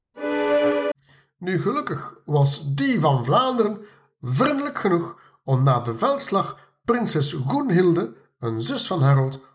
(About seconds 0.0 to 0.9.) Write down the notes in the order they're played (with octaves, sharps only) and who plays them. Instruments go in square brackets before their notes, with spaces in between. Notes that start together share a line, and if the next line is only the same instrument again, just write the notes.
[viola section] D4 G#4 B4 D5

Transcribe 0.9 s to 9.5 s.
Nu gelukkig was die van Vlaanderen vriendelijk genoeg om na de veldslag prinses Goenhilde, een zus van Harold,